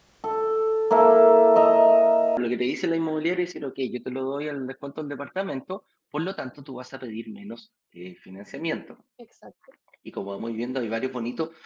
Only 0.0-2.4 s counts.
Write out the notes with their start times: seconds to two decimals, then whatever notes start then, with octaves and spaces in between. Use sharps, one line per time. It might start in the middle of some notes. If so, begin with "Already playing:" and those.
0.24 A4
0.91 A#3 E4 A4 E5
1.56 D#5 E5 A#5